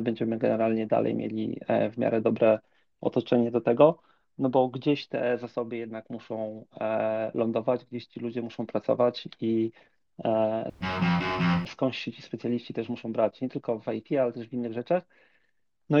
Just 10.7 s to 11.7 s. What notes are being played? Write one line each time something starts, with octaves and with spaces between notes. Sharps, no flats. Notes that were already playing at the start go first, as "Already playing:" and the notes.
F#2
F2
F#2
F2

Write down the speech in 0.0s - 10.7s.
będziemy generalnie dalej mieli w miarę dobre otoczenie do tego no bo gdzieś te zasoby jednak muszą e, lądować, gdzieś ci ludzie muszą pracować i e,